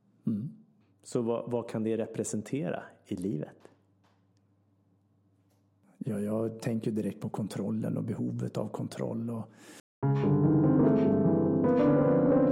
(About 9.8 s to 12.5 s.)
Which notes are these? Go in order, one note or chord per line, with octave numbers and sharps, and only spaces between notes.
C#3 G#3
G2 D3
D#3 E3
D#3 C4
A#3
G#3 A3
G2
E3
C4
A#3 B3
D4
D3 C#4
C4
F3 B3
B3
C#4
C4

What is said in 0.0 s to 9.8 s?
Mm. Så vad, vad, kan det representera i livet? Ja, jag tänker direkt på kontrollen och behovet av kontroll och